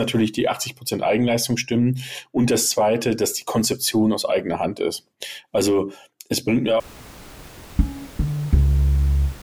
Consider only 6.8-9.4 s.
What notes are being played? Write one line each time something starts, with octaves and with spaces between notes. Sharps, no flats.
C#4
D3
C#2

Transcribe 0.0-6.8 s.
natürlich die 80 Prozent Eigenleistung stimmen. Und das Zweite, dass die Konzeption aus eigener Hand ist. Also es bringt mir